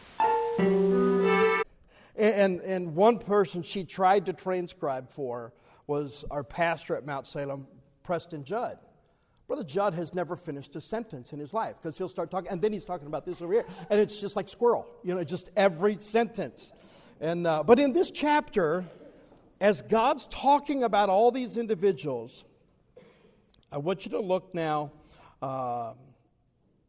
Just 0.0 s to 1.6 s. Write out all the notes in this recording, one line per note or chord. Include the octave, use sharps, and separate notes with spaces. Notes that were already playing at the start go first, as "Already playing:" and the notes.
A#4 F5 A5
F#3 G3
B3
G4 A4 B5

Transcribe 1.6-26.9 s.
and, and one person she tried to transcribe for was our pastor at Mount Salem, Preston Judd. Brother Judd has never finished a sentence in his life because he'll start talking, and then he's talking about this over here, and it's just like squirrel, you know, just every sentence. And, uh, but in this chapter, as God's talking about all these individuals, I want you to look now. Uh,